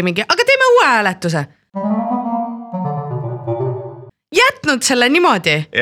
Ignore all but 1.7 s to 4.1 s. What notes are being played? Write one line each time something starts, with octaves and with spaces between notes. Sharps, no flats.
G3
G#3
A3
A#3
B3
A#3
F#3
D3
D3
B2
A#2
B2
A#2
C3
B2